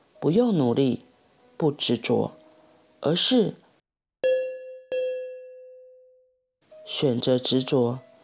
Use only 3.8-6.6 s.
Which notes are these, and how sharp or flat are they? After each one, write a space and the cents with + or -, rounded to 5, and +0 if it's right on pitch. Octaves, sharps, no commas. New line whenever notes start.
C5 -25
C5 -45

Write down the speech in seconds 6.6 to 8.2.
选择执着，